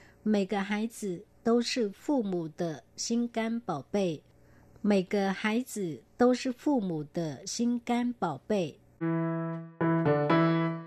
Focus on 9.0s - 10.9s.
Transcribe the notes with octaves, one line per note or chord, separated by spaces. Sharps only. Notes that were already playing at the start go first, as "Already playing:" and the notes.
Already playing: E3 E4
E3 E4
D3 D4
E3 E4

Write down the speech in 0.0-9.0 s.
mấy cái hai tử 都是父母的心肝宝贝。每个孩子都是父母的心肝宝贝，